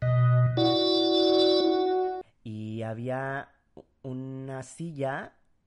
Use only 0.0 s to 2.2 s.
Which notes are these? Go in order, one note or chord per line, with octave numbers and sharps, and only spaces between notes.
B2 D#5
E4 F#4 D5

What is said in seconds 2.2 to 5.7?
y había una silla